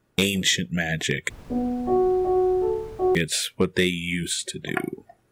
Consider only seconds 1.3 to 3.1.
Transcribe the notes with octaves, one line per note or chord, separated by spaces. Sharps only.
B3
F#4
F#4
A4
F#4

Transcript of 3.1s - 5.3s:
It's what they used to do.